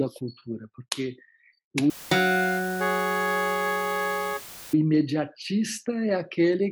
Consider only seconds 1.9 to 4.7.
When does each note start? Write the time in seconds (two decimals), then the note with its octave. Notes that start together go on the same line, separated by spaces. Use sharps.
2.11 F#3 F5
2.80 G#4 C#5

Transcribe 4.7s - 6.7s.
imediatista é aquele